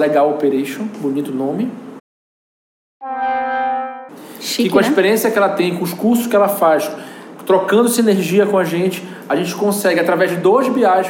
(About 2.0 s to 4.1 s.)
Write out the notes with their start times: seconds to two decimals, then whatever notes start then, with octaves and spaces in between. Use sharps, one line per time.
3.04 B3 C4 G5